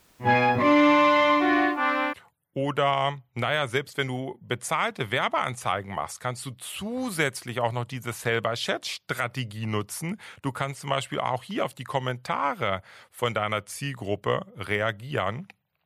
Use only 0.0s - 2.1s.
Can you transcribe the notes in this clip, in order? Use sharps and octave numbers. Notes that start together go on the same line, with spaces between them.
B2 G#5
D4 C6
F4 F#4
C4 D4